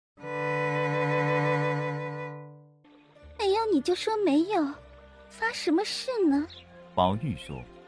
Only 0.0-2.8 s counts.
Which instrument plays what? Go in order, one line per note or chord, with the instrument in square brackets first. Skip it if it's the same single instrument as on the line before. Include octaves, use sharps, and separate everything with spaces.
[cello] D3 B4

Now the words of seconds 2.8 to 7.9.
没有你就说没有，发什么誓呢？”宝玉说